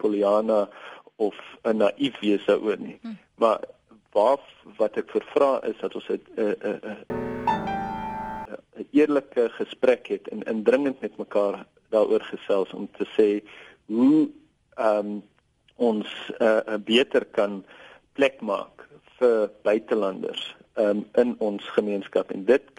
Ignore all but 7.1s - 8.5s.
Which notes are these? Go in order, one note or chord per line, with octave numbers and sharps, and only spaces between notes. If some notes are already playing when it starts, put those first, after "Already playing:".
Already playing: E2 B2 F#3 A3
B1 A2 E3 G3 A5
G5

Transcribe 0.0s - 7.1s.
Poliana of 'n naïef wees daaroor nie. Hm. Maar waar wat ek vervra is dat ons 'n 'n